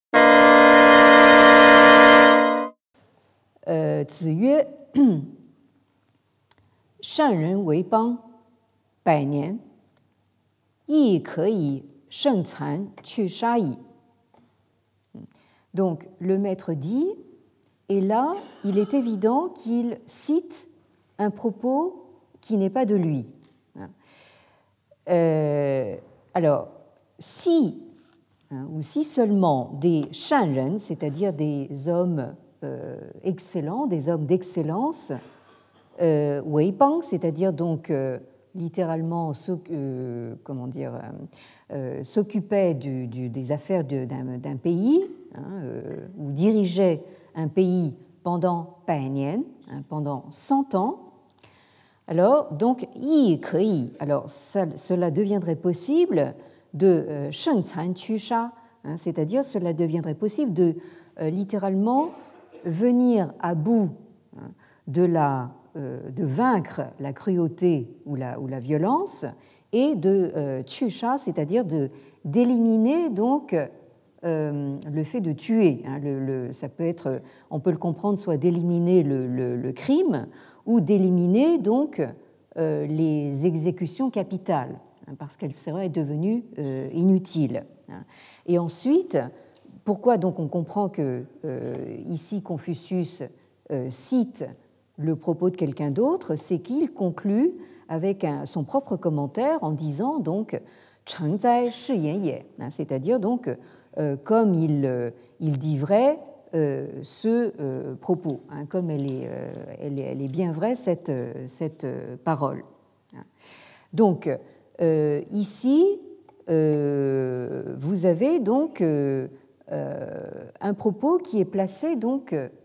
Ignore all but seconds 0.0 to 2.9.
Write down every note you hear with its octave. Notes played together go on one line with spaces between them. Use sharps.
A#3 D4 B4 D#5 C6